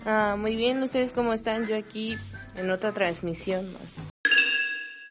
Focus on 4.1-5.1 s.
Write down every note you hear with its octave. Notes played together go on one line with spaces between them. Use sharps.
G#6
F7
E7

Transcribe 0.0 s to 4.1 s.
Ah, muy bien. ¿Ustedes cómo están? Yo aquí en otra transmisión más.